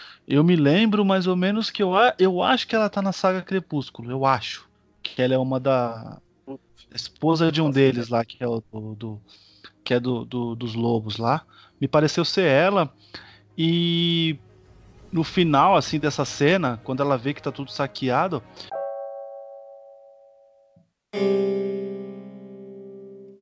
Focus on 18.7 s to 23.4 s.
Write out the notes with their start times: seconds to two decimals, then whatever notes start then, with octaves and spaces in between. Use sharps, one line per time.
18.71 C#5 E5 G5
21.13 C3 G3 G#3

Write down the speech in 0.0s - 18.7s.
Eu me lembro mais ou menos que eu, eu acho que ela tá na saga Crepúsculo, eu acho. Que ela é uma da. Esposa de um deles lá, que é o do. do que é do, do, dos lobos lá. Me pareceu ser ela. E no final, assim, dessa cena, quando ela vê que tá tudo saqueado,